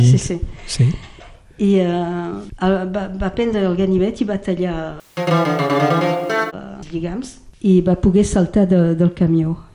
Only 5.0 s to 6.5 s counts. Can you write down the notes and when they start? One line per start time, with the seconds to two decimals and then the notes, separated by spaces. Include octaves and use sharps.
5.17 F3
5.27 F3
5.31 E3
5.45 D3
5.59 C#3
5.70 C#3
5.80 D3
5.90 E3
6.01 F3
6.30 A3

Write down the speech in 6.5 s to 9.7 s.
els lligams i va poder saltar de, del camió.